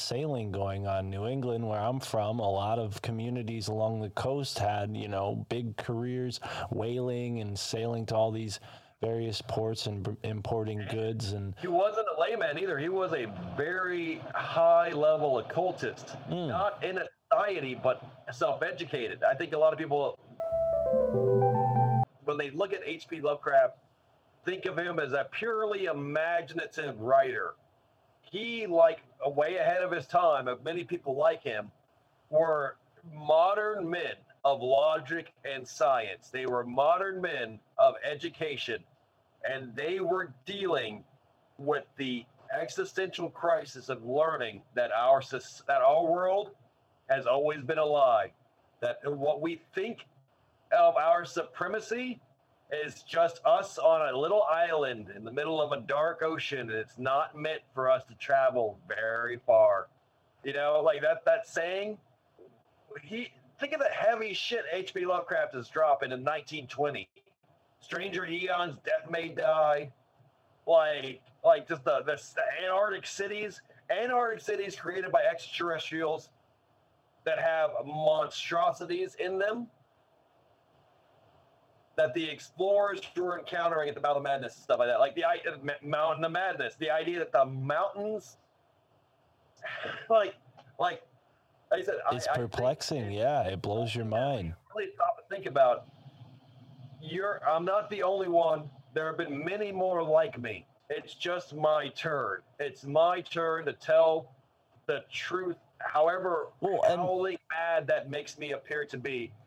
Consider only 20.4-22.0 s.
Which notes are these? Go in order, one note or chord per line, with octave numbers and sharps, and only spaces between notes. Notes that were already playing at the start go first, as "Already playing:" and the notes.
Already playing: E5
C2
C2 D5
C5
A3
B4
B2 G4
B4
A3
G5
B2 A5
A3 G5